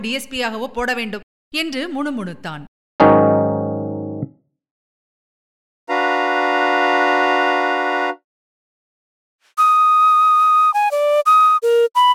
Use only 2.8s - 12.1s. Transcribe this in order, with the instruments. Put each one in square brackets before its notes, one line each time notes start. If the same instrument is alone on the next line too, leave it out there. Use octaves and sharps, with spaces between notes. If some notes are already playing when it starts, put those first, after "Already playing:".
[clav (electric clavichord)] G#2 D#3 F#3 C#4 D#4
[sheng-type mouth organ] D4 F#4 B4 F5 A#5
[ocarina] D#6
G#5
D5
D#6
A#4
B5